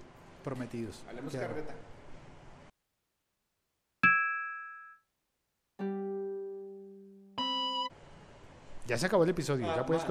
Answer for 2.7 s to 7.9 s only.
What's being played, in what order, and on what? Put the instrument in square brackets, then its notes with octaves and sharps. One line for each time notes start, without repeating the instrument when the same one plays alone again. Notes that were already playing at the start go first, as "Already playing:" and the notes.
[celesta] E6 G#6 D7 E7
[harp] G3 G4
[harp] C4 [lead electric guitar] B5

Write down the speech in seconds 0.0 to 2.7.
prometidos. Hablemos Ya- carreta.